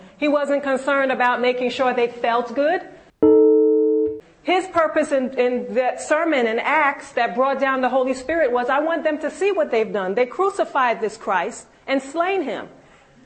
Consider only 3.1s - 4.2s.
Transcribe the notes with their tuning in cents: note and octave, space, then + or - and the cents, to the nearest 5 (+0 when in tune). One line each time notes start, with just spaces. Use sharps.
D#4 +0 A4 +0